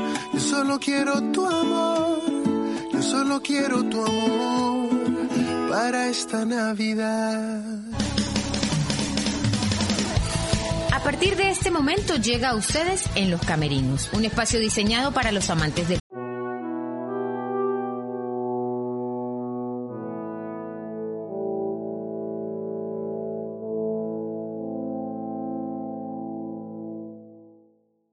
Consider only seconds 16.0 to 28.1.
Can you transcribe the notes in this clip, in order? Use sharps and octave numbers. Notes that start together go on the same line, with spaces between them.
B2 F#4
E4
G4
F#4
A2 E3 B3
A3
G3
G3
A2 E3 A3
C4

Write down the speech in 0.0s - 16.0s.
yo solo quiero tu amor, solo quiero tu amor para esta Navidad. A partir de este momento llega a ustedes en Los Camerinos, un espacio diseñado para los amantes del